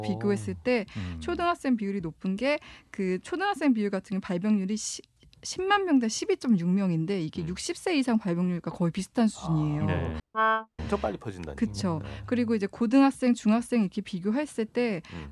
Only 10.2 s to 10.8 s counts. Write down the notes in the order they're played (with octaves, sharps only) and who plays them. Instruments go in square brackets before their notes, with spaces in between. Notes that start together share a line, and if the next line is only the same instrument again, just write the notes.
[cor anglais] A3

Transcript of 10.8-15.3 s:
엄청 빨리 퍼진다니. 그쵸. 네. 그리고 이제 고등학생, 중학생 이렇게 비교했을 때 음.